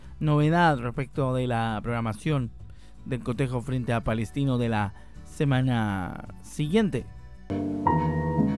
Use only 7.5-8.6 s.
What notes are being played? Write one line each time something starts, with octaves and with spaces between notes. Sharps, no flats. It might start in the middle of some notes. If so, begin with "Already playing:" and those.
Already playing: G1 G2 G3 A#3
E2 D#3 A#3 A#5
C#3 G#3